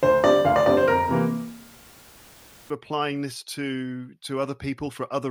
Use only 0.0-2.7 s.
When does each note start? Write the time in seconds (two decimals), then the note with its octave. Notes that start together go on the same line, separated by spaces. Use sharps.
0.03 D2 C5
0.24 D3 G3 C4 D5
0.45 D2 F5
0.56 D5
0.66 D3 G3 C4 D5
0.77 C5
0.88 F2 A#4
1.09 C3 E3 A#3